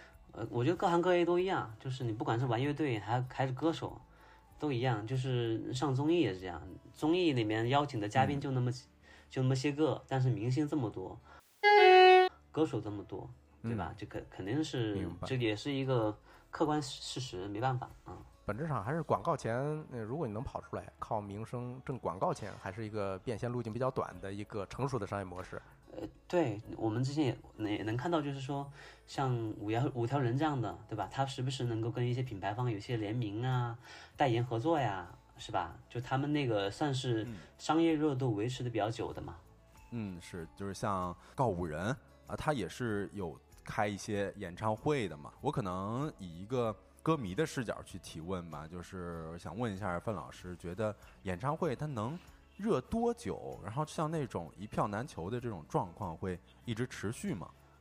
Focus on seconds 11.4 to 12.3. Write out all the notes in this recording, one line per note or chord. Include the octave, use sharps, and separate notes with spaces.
G#4
F#4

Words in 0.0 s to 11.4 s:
呃，我觉得各行各业都一样，就是你不管是玩乐队还还是歌手，都一样。就是上综艺也是这样，综艺里面邀请的嘉宾就那么就那么些个，但是明星这么多，